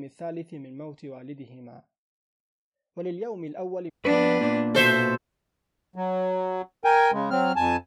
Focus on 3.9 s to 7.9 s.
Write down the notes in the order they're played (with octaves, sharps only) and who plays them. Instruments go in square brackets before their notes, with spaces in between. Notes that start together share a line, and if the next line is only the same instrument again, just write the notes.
[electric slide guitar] F2 B4 [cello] B3 D4
[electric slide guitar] A#2
[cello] B2 [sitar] A4 C5 E5
[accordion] F#3
A#4 G5 G#5
C#3 G#3
F#3 C4 F6
F2 G#5 A5